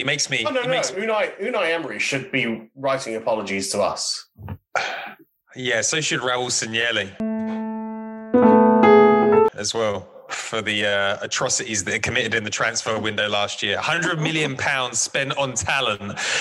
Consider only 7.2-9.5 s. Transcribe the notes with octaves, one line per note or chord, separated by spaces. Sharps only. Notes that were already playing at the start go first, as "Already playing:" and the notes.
Already playing: A3
B3
A3
B3
G#4
G#4
A4